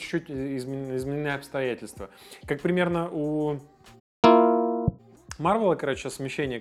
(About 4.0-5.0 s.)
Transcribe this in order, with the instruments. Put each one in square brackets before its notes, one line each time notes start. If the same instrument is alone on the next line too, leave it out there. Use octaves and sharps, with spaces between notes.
[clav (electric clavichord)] A#3 E4 F4